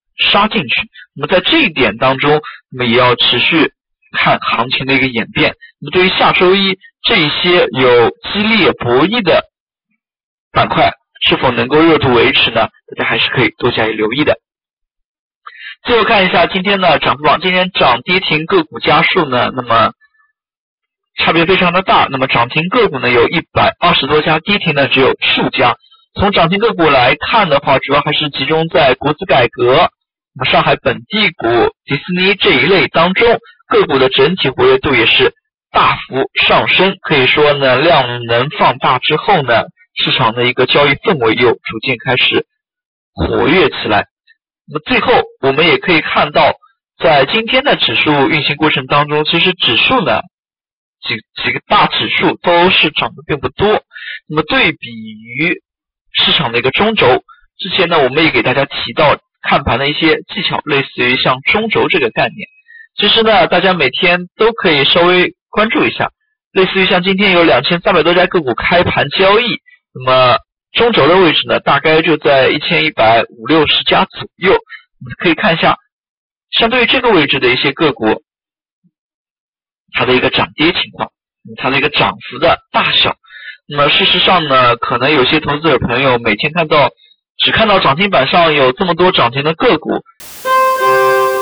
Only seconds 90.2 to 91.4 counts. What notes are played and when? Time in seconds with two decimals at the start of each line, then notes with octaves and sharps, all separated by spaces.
90.45 C5
90.79 G4 C5